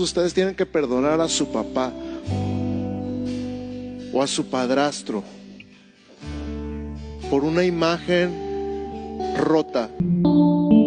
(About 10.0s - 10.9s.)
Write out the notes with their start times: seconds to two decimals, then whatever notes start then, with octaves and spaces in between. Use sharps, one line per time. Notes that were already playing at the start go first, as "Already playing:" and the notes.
Already playing: F3
10.25 D4
10.71 A3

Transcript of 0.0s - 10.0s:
de ustedes tienen que perdonar a su papá o a su padrastro por una imagen rota